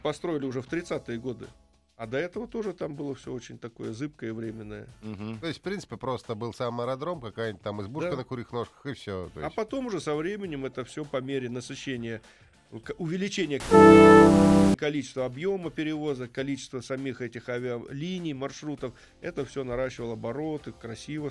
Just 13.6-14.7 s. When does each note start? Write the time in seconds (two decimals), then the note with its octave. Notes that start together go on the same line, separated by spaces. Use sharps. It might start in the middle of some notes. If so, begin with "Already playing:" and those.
13.71 G2 E3 G3 E4 A4